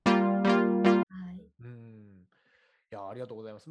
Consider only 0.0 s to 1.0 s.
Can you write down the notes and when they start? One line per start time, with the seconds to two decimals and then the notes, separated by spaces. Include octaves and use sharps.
0.06 G3 A#3 F4
0.45 G3 A#3 F4
0.84 G3 A#3 F4